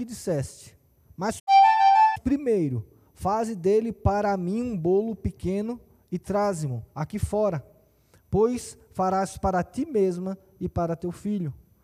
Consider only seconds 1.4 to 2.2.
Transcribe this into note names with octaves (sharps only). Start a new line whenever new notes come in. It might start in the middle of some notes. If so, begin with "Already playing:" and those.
G5
A5
G5
A5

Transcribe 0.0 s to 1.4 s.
disseste. Mas